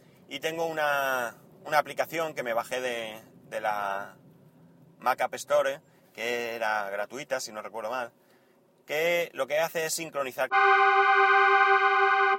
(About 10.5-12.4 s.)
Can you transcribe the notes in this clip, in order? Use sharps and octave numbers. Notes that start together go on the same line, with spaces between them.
G4 G5 C6 D#6 F#6